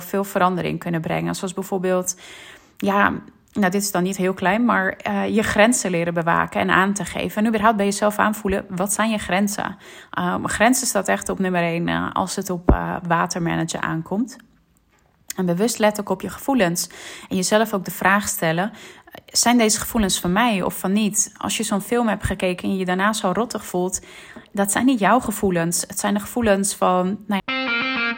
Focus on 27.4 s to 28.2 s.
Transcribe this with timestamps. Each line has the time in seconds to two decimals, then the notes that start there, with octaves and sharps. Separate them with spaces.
27.49 C4
27.68 A#3
27.82 C4
27.97 A#3